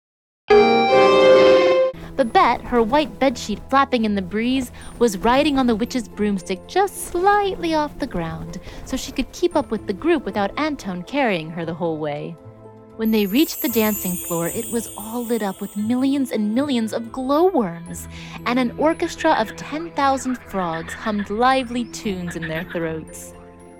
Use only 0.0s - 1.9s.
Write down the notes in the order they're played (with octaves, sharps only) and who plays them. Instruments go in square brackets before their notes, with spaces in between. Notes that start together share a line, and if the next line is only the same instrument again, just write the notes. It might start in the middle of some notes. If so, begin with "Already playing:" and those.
[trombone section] C2 A#3 [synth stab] G#4 [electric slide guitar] G5
[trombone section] B1 G3 G4 [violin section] C5
[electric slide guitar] F4 F#4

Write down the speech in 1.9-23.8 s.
Babette, her white bedsheet flapping in the breeze, was riding on the witch's broomstick just slightly off the ground, so she could keep up with the group without Antone carrying her the whole way. When they reached the dancing floor, it was all lit up with millions and millions of glowworms, and an orchestra of 10,000 frogs hummed lively tunes in their throats.